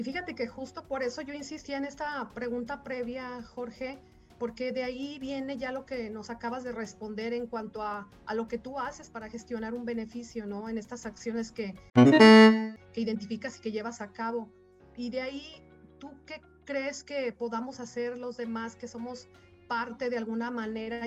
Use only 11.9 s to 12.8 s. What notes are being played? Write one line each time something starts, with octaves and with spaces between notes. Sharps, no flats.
B2
C#3
D#4
A3